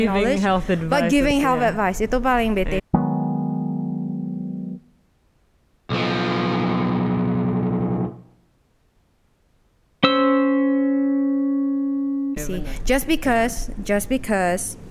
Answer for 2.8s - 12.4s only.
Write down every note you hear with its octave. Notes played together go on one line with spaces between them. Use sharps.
D#3 F#3 G#3 B3
B1 F3
C#4 C5 E6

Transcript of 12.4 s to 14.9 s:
Iya, sih. benar. Just because, just because